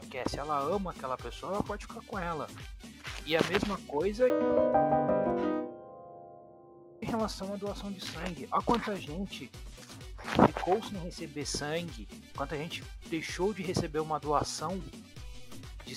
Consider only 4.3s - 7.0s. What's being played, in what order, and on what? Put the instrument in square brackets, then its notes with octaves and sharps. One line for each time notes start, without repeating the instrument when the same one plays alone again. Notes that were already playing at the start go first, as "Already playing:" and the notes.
Already playing: [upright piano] D#4 [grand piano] B4 D5
[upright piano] B3
[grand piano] D5
[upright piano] B3 [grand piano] C5 D#5
[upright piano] D3 [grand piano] D#5 G5
[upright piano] B3 [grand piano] D#5 G5
[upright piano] G3 [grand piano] C5 D#5
[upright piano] B3 [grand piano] F4
[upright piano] D#4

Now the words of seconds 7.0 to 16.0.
em relação à doação de sangue. Olha quanta gente ficou sem receber sangue, quanta gente deixou de receber uma doação de